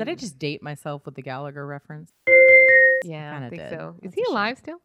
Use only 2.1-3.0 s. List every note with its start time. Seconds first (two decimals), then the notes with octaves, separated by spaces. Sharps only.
2.27 F4 C5 C7
2.48 C7
2.68 A#6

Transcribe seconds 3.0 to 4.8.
Yeah, kinda I think did. so. Is That's he alive still?